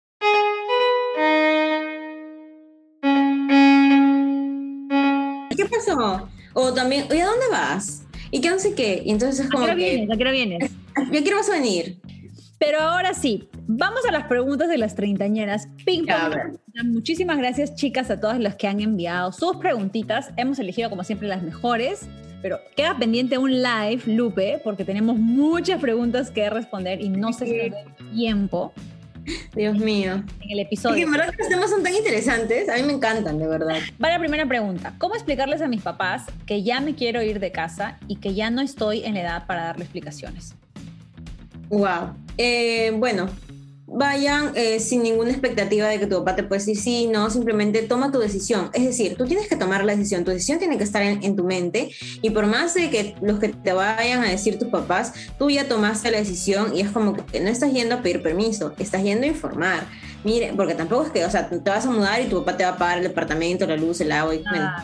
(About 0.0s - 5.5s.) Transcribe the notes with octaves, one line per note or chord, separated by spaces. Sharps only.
G#4
B4
D#4
C#4
C#4
C#4